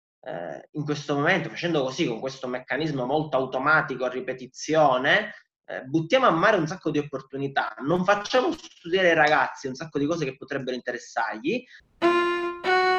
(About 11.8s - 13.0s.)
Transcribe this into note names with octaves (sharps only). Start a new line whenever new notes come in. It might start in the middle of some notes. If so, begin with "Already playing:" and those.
F4
F#4